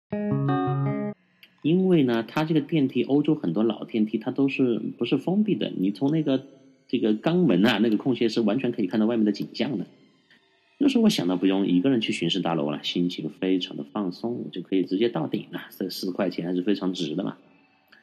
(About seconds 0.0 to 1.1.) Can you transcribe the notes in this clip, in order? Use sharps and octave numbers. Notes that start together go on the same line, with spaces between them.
G#3
C#3
C#4 F#4
C#3
G#3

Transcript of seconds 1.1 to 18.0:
因为呢，它这个电梯，欧洲很多老电梯它都是不是封闭的，你从那个这个钢门啊那个空隙是完全可以看到外面的景象的。那时候我想到不用一个人去巡视大楼了，心情非常的放松，我就可以直接到顶了。这四块钱还是非常值的嘛。